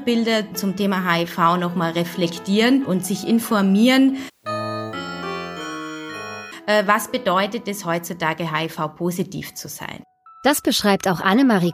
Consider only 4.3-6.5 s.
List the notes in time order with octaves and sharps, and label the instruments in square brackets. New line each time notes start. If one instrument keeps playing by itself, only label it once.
[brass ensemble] A2 [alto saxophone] D#5 [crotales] A6
[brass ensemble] F2 [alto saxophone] C#4 [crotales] E6 F6 B6
[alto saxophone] G4 [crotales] C#6
[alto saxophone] D#3 [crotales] F#6 G7
[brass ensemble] G#2 A3 [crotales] A#6 D#7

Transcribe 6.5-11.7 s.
äh, was bedeutet es heutzutage HIV-positiv zu sein. Das beschreibt auch Annemarie